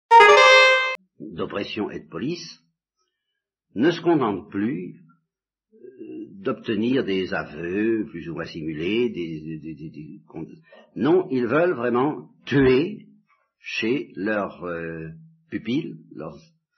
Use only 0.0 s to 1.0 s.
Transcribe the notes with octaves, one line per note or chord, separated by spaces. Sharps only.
A#4
G#4
D5
C5